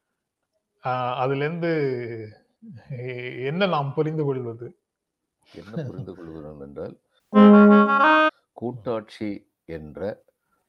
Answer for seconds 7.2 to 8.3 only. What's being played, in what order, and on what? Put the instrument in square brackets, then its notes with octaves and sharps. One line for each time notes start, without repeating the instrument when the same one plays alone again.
[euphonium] G#3 [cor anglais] C4
[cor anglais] C#4
C#4
C#4
C#4
D#4